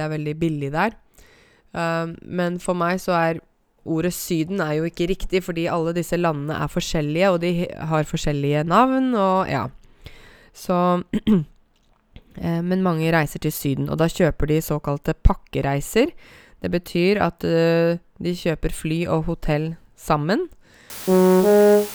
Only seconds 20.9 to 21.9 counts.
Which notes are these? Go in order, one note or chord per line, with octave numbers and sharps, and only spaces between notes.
F#3
G#3